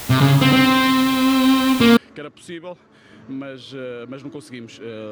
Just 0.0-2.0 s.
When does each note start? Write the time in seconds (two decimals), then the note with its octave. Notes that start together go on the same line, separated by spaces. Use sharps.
0.10 C3
0.21 C#3
0.41 C4
0.53 C4
1.81 A#3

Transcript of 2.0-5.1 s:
que era possível, mas, uh, mas não conseguimos.